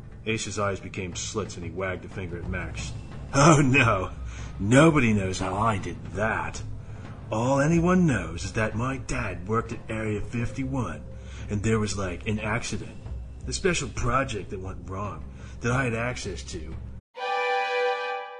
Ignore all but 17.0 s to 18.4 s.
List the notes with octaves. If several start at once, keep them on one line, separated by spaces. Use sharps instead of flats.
B4 D5 G5 G#5